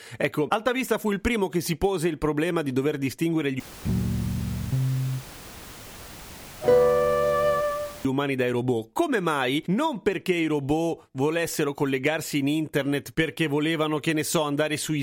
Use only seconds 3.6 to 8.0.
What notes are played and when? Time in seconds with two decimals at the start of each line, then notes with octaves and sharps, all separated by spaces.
3.85 F#1 D2 A#2 F#3
4.72 C3
6.64 D2 B4 D5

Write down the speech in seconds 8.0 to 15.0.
umani dai robot. Come mai? Non perché i robot volessero collegarsi in internet, perché volevano, che ne so, andare sui